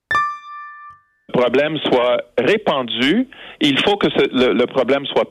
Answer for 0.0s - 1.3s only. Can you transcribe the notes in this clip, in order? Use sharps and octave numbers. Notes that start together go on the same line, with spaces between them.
D6 A6